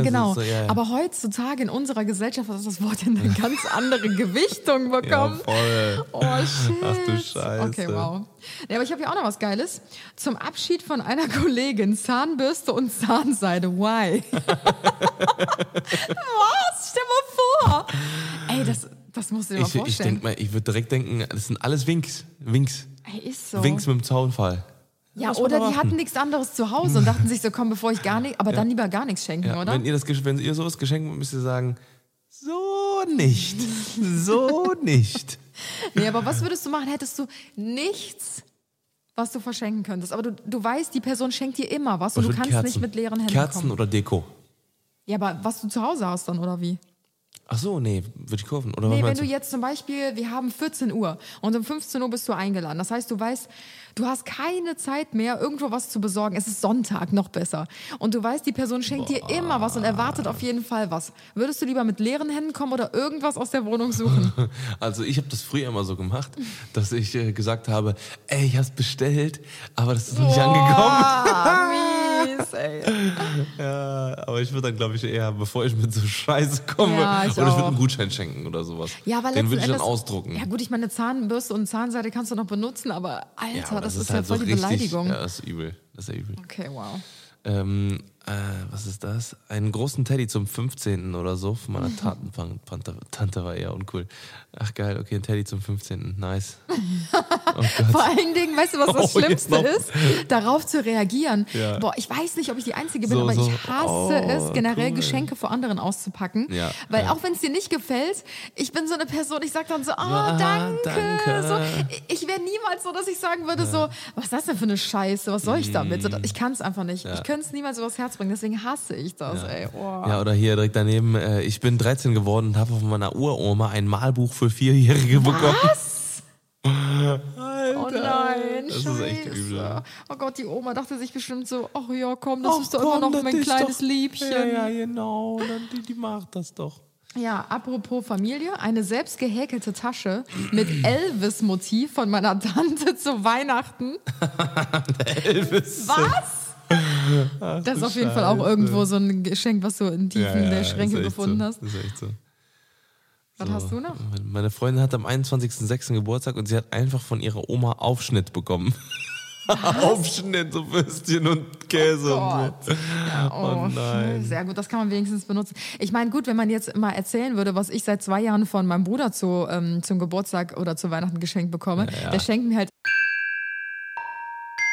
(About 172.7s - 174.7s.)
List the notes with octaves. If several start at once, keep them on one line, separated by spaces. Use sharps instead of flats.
G6 G#6 D7 E7 F7
A#5
G#6 C7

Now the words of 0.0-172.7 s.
genau. Aber heutzutage in unserer Gesellschaft hat das Wort eine ganz andere Gewichtung bekommen. voll. Oh, shit. Ach du Scheiße. Okay, wow. Ja, aber ich habe hier auch noch was Geiles. Zum Abschied von einer Kollegin Zahnbürste und Zahnseide. Why? was? Stell mal vor. Ey, das, das musst du dir mal Ich, ich vorstellen. denke mal, ich würde direkt denken, das sind alles Winks. Winks. Ey, ist so. Winks mit dem Zaunfall. ja, oder mal die hatten nichts anderes zu Hause und dachten sich so, komm, bevor ich gar nicht, aber dann lieber gar nichts schenken, Ja, oder? wenn ihr das wenn ihr sowas geschenkt habt, müsst ihr sagen, so nicht. So nicht. Nee, aber was würdest du machen? Hättest du nichts, was du verschenken könntest? Aber du, du weißt, die Person schenkt dir immer was und Ich du kannst nicht mit leeren Händen Kerzen kommen. oder Deko. Ja, aber was du zu Hause hast dann, oder wie? Ach so, nee, würde ich kaufen. Oder Nee, wenn du jetzt zum Beispiel, wir haben 14 Uhr und um 15 Uhr bist du eingeladen. Das heißt, du weißt, du hast keine Zeit mehr, irgendwo was zu besorgen. Es ist Sonntag, noch besser. Und du weißt, die Person schenkt dir immer was und erwartet auf jeden Fall was. Würdest du lieber mit leeren Händen kommen oder irgendwas aus der Wohnung suchen? Also ich habe das früher immer so gemacht, dass ich äh, gesagt habe, ey, ich hab's bestellt, aber das ist noch nicht angekommen. Mies, ey. Ja, aber ich würde dann, glaube ich, eher, bevor ich mit so Scheiße komme, Ja, ich oder ich würde einen Gutschein schenken oder sowas. Ja, aber Den würde ich dann Endes- ausdrucken. Ja gut, ich meine Zahnbürste und Zahnseide kannst du noch benutzen, aber Alter, aber das, ist, ja voll die richtig- Beleidigung. Ja, das ist übel. Das ist ja übel. Okay, wow. Ähm, äh, was ist das? Einen großen Teddy zum 15. oder so von meiner Taten Tante, Tante war eher uncool. Ach geil, okay, ein Teddy zum 15. Nice. Oh Vor allen Dingen, weißt du, was das Oh, Schlimmste ist? Darauf zu reagieren. Ja. Boah, ich weiß nicht, ob ich die Einzige bin, So, aber so, ich hasse oh, es, generell cool. Geschenke vor anderen auszupacken. Ja, Weil ja. auch wenn es dir nicht gefällt, ich bin so eine Person, ich sag dann so, oh, danke. danke. So, ich wäre niemals so, dass ich sagen würde, so, was ist das denn für eine Scheiße? Was soll ich damit? So, Ich kann es einfach nicht. Ich könnte es niemals übers Herz bringen, deswegen hasse ich das, ey. Oh. Ja, oder hier direkt daneben, äh, ich bin 13 geworden und habe von meiner Uroma ein Malbuch für Vierjährige bekommen. Was? Oh nein, Das ist scheiße. echt übel. Oh Gott, die Oma dachte sich bestimmt so, ach ja, komm, das Ach ist doch immer komm, noch das mein ist kleines doch- Liebchen. Ja, ja, genau, dann, die, die macht das doch. Ja, apropos Familie, eine selbst gehäkelte Tasche mit Elvis-Motiv von meiner Tante zu Weihnachten. Elvis. Was? Das ist auf jeden Fall auch irgendwo so ein Geschenk, was du in Tiefen der Schränke ist echt gefunden so. hast. Das ist echt so. Was So. hast du noch? Meine Freundin hat am 21.06. Geburtstag und sie hat einfach von ihrer Oma Aufschnitt bekommen. Aufschnitt, so Würstchen und Käse. Oh und so. Ja, oh, Oh nein. Sehr gut, das kann man wenigstens benutzen. Ich meine, gut, wenn man jetzt mal erzählen würde, was ich seit zwei Jahren von meinem Bruder zu, ähm, zum Geburtstag oder zu Weihnachten geschenkt bekomme, der schenkt mir halt